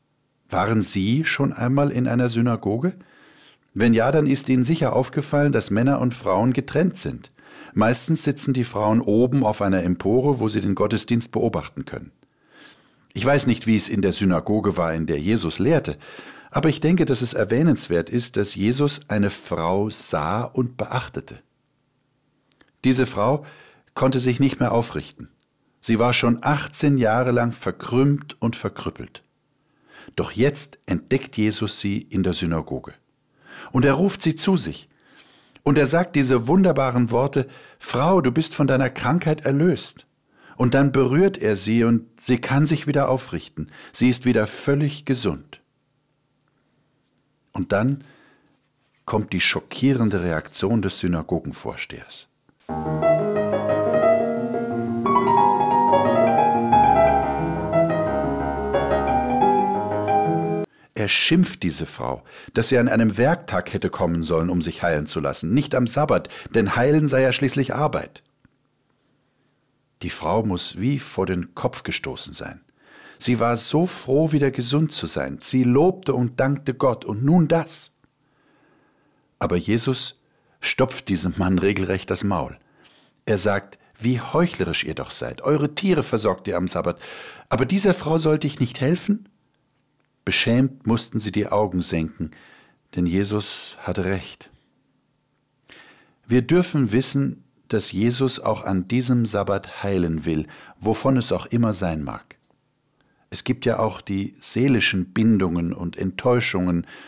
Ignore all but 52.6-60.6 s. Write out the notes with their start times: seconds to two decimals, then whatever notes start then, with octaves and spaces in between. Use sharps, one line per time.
52.69 D#2
52.85 D#3
53.02 D#3 E5
53.19 G#3
53.35 G#2 D#5
53.52 G#2 C#5
53.69 G#2 D#5
53.86 A#3
53.93 D#5
54.02 A#3 E5
54.20 A#3
54.36 B2
54.54 A#3
54.71 A#2
54.87 A#2
55.04 G3 C#6
55.15 B5
55.21 G3
55.27 A#5
55.37 B3 G#5
55.55 G3
55.60 G#5
55.71 B3 A#5
55.88 G#2
55.93 C#5
56.05 A#2 D#5
56.15 E5
56.21 A#3
56.27 G5
56.38 A#3 G#5
56.54 A#2
56.72 C#2 G#5
56.84 G5
56.89 C#2
56.96 E5
57.05 C#2 G5
57.23 C#2
57.38 E3
57.56 G#2
57.73 E3 E5
57.89 G#2 D#5
58.06 C#2
58.23 C#3
58.40 C#2
58.56 G#3
58.73 C#2 C#5
58.90 C#2 D#5
59.07 B2 G5
59.24 B3
59.30 G5
59.41 G3 G#5
59.58 G3
59.74 G#2
59.91 G#2
60.07 G#3 G5
60.25 E3
60.42 G#3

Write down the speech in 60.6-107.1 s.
Er schimpft diese Frau, dass sie an einem Werktag hätte kommen sollen, um sich heilen zu lassen, nicht am Sabbat, denn heilen sei ja schließlich Arbeit. Die Frau muss wie vor den Kopf gestoßen sein. Sie war so froh, wieder gesund zu sein. Sie lobte und dankte Gott. Und nun das. Aber Jesus stopft diesem Mann regelrecht das Maul. Er sagt, wie heuchlerisch ihr doch seid. Eure Tiere versorgt ihr am Sabbat. Aber dieser Frau sollte ich nicht helfen? Beschämt mussten sie die Augen senken, denn Jesus hatte recht. Wir dürfen wissen, dass Jesus auch an diesem Sabbat heilen will, wovon es auch immer sein mag. Es gibt ja auch die seelischen Bindungen und Enttäuschungen